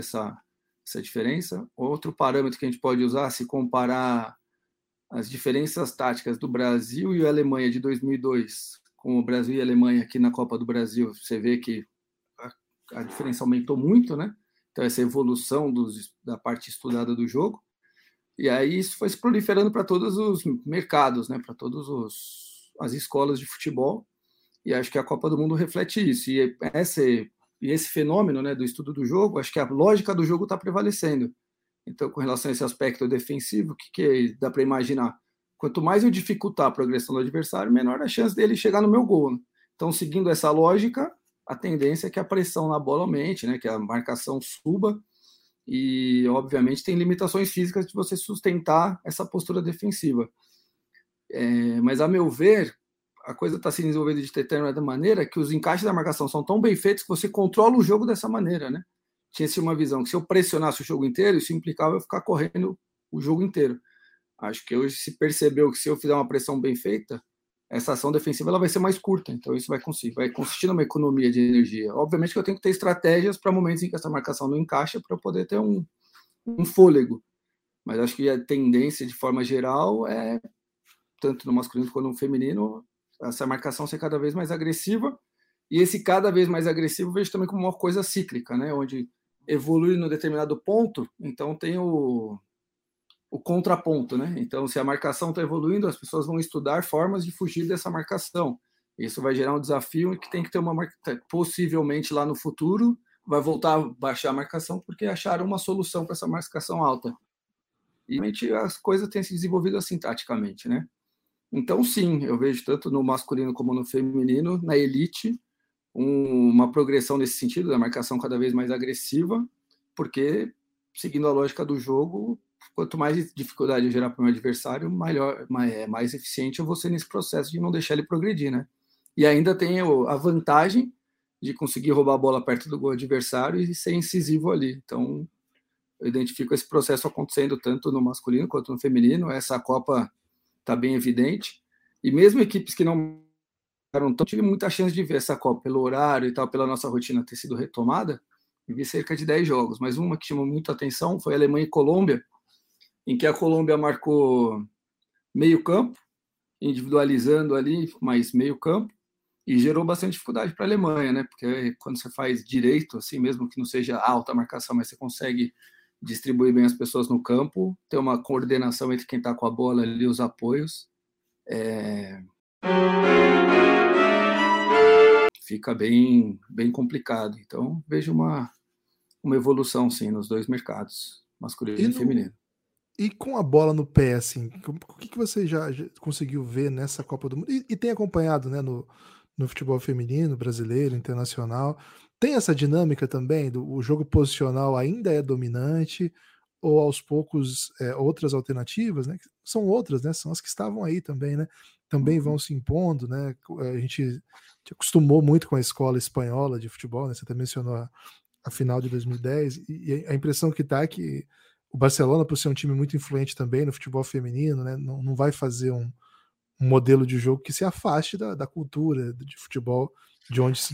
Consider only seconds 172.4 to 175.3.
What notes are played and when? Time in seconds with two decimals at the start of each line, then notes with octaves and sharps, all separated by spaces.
172.62 F#3 G4
173.02 F#3 C4 C#4 F4 F#4 G#4
173.47 A#3 C#4 F4 F#4 G#4 D#5
173.93 G#3 D4 D#4 D5 E5
174.35 B5
174.68 D4 E4 A4 F5 A5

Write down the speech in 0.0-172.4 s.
essa essa diferença. Outro parâmetro que a gente pode usar se comparar as diferenças táticas do Brasil e a Alemanha de 2002, com o Brasil e a Alemanha aqui na Copa do Brasil, você vê que a, a diferença aumentou muito, né? Então, essa evolução dos, da parte estudada do jogo. E aí isso foi se proliferando para todos os mercados, né? Para todas as escolas de futebol. E acho que a Copa do Mundo reflete isso. E esse, e esse fenômeno né, do estudo do jogo, acho que a lógica do jogo está prevalecendo. Então, com relação a esse aspecto defensivo, o que, que dá para imaginar? Quanto mais eu dificultar a progressão do adversário, menor a chance dele chegar no meu gol. Né? Então, seguindo essa lógica, a tendência é que a pressão na bola aumente, né? que a marcação suba, e obviamente tem limitações físicas de você sustentar essa postura defensiva. É, mas, a meu ver, a coisa está se desenvolvendo de determinada maneira que os encaixes da marcação são tão bem feitos que você controla o jogo dessa maneira, né? Tinha-se uma visão que se eu pressionasse o jogo inteiro, isso implicava eu ficar correndo o jogo inteiro. Acho que hoje se percebeu que se eu fizer uma pressão bem feita, essa ação defensiva ela vai ser mais curta, então isso vai conseguir, vai consistir numa economia de energia. Obviamente que eu tenho que ter estratégias para momentos em que essa marcação não encaixa para eu poder ter um, um fôlego. Mas acho que a tendência de forma geral é tanto no masculino quanto no feminino essa marcação ser cada vez mais agressiva e esse cada vez mais agressivo vejo também como uma coisa cíclica, né? Onde evolui no determinado ponto, então tem o, o contraponto, né? Então, se a marcação está evoluindo, as pessoas vão estudar formas de fugir dessa marcação. Isso vai gerar um desafio que tem que ter uma possivelmente lá no futuro vai voltar a baixar a marcação porque acharam uma solução para essa marcação alta. E realmente as coisas têm se desenvolvido assim taticamente, né? Então, sim, eu vejo tanto no masculino como no feminino, na elite, um, uma progressão nesse sentido, da marcação cada vez mais agressiva, porque, seguindo a lógica do jogo, quanto mais dificuldade eu gerar para o meu adversário, maior, mais, é, mais eficiente eu vou ser nesse processo de não deixar ele progredir, né? E ainda tem a vantagem de conseguir roubar a bola perto do gol adversário e ser incisivo ali. Então, eu identifico esse processo acontecendo tanto no masculino quanto no feminino. Essa Copa está bem evidente. E mesmo equipes que não eram tão, tive muita chance de ver essa Copa pelo horário e tal, pela nossa rotina ter sido retomada. E vi cerca de 10 jogos, mas uma que chamou muita atenção foi Alemanha e Colômbia, em que a Colômbia marcou meio campo, individualizando ali, mas meio campo, e gerou bastante dificuldade para a Alemanha, né? Porque quando você faz direito, assim, mesmo que não seja alta marcação, mas você consegue distribuir bem as pessoas no campo, ter uma coordenação entre quem está com a bola ali, os apoios, é,